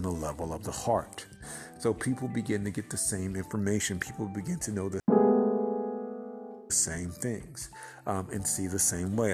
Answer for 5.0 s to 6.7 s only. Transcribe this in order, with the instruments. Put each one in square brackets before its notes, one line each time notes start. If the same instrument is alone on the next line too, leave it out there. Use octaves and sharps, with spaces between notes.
[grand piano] G#3 A3 B3 G4 G#4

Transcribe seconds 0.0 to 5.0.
the level of the heart. So people begin to get the same information. People begin to know the